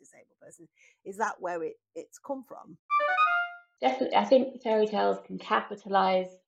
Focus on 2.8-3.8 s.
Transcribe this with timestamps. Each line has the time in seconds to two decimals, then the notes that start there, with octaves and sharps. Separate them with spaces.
2.91 D6
2.99 D5
3.08 F#5
3.17 D#6
3.26 F5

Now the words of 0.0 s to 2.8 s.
disabled person, is that where it it's come from?